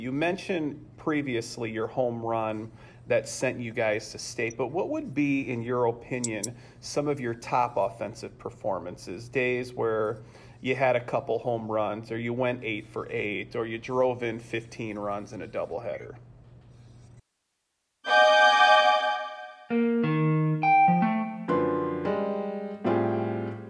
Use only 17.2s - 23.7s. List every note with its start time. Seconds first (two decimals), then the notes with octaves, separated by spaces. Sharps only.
18.09 D#5 F#5 G#5 D6 G6
19.70 A#3
20.04 D#3
20.63 G5
20.88 F3
21.02 A3
21.48 F#2 D3 F3 B4 C6
22.05 G3 G#3
22.85 A2 G3 C4 F4 G4 G#4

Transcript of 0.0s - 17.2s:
you mentioned previously your home run that sent you guys to state. But what would be, in your opinion, some of your top offensive performances? Days where you had a couple home runs, or you went eight for eight, or you drove in 15 runs in a doubleheader?